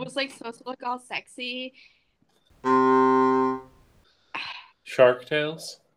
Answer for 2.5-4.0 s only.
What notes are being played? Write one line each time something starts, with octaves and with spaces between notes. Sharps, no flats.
C3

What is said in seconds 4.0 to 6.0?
Shark Tales.